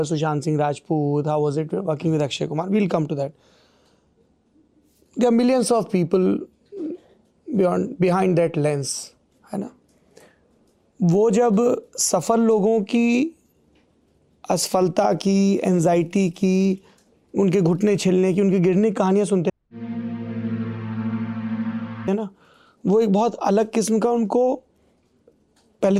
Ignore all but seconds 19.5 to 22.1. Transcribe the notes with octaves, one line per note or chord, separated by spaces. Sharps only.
A2 F3 A#3
A3